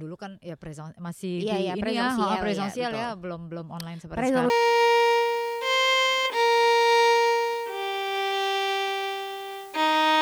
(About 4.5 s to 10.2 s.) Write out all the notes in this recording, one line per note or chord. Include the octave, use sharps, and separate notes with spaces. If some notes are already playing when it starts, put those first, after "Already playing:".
Already playing: A#4
C5
A#4
G4
D#4